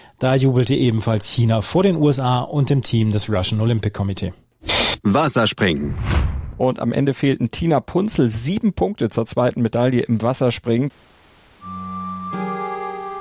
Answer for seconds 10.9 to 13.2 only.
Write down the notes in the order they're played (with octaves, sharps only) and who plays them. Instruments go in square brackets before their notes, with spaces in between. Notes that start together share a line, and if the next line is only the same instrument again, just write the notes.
[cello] F#2 [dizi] D6
[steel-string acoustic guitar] F#3 A#4 G#5 [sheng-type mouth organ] G4 [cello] G#4